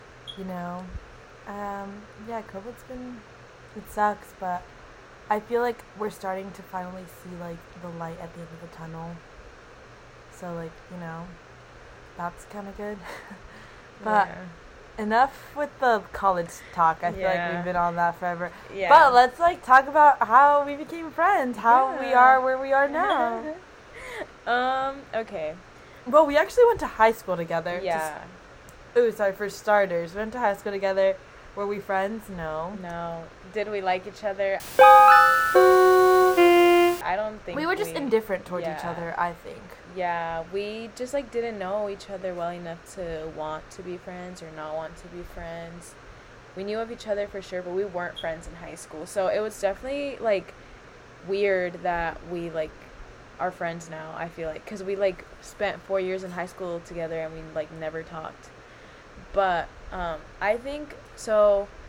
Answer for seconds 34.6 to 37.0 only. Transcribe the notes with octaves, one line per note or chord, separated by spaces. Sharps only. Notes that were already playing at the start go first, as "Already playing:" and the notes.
C5 G#5 D#6
E6 F#6 A6
F#4 C5
F4